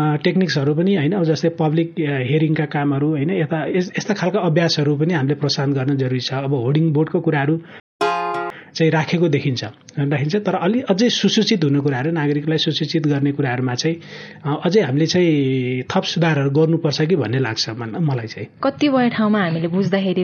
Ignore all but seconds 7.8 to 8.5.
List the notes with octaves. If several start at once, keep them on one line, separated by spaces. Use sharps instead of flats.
F3 F4 G#4
F3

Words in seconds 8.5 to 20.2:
चाहिँ राखेको देखिन्छ। राखिन्छ। तर अलि अझै सुसूचित हुने कुराहरू नागरिकलाई सुसूचित गर्ने कुराहरूमा चाहिँ अझै हामीले चाहिँ थप सुधारहरू गर्नुपर्छ कि भन्ने लाग्छ मलाई चाहिँ। कतिपय ठाउँमा हामीले बुझ्दाखेरि